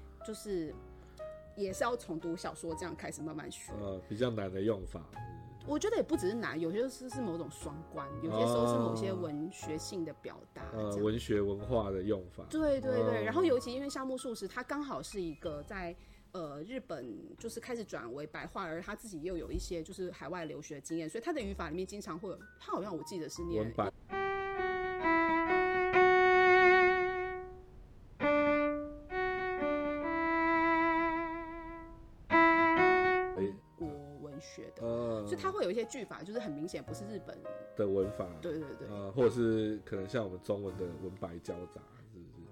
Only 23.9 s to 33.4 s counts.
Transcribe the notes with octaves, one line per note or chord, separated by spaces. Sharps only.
G4
F#4
E4
F#4
F#4
D4
F#4
D4
E4
E4
F#4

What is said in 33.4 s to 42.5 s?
英国文学的，呃所以他会有一些句法，就是很明显不是日本，的文法，对对对，呃，或者是可能像我们中文的文白交杂？